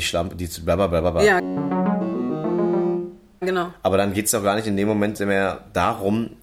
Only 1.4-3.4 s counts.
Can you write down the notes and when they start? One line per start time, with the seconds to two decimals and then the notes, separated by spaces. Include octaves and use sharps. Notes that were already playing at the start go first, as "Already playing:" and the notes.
Already playing: F#2
1.57 D3
1.71 F#3
1.86 G#3
2.00 A2
2.15 B2
2.30 D#3
2.44 F3 A3
2.58 G#3
2.73 G3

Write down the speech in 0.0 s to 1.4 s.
Schlampe, die ist bla bla. Ja,